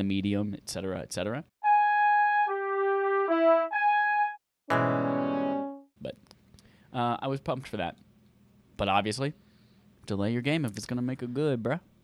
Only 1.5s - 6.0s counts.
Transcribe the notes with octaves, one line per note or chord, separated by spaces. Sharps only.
G#5
G4
E4
G#5
G#2 B2 E3 G3 G#3 C#4